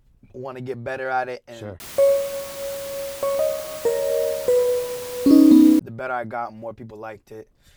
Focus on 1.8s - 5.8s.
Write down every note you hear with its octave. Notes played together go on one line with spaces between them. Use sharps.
C#5
C#5
D#5
A#4
B4
C#4
D#4
B3